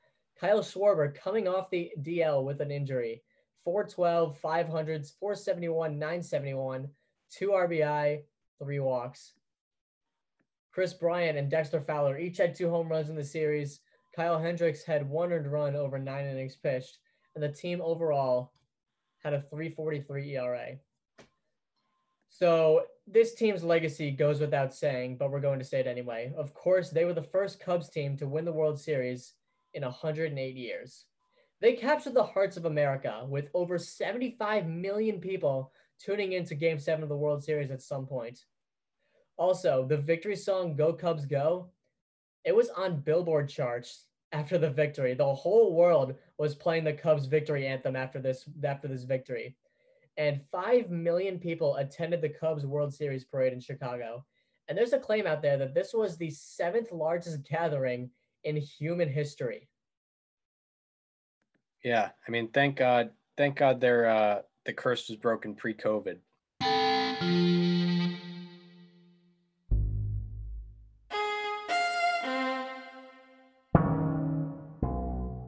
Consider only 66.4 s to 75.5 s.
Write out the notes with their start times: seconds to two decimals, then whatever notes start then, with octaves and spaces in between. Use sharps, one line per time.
66.61 C4 A4 G5 B5
67.21 F3 F4
69.71 G#1
71.11 G#4
71.69 F5
72.23 C4
73.74 D#3 C#4
74.82 B1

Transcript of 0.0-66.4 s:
Kyle Schwarber coming off the DL with an injury. 412, 500s, 471, 971, two RBI, three walks. Kris Bryant and Dexter Fowler each had two home runs in the series. Kyle Hendricks had one earned run over nine innings pitched, and the team overall had a 343 ERA. So this team's legacy goes without saying, but we're going to say it anyway. Of course, they were the first Cubs team to win the World Series in 108 years. They captured the hearts of America with over 75 million people tuning into Game 7 of the World Series at some point. Also, the victory song Go Cubs Go, it was on Billboard charts after the victory. The whole world was playing the Cubs victory anthem after this after this victory. And 5 million people attended the Cubs World Series parade in Chicago. And there's a claim out there that this was the seventh largest gathering in human history. Yeah, I mean, thank God, thank God, their uh, the curse was broken pre-COVID.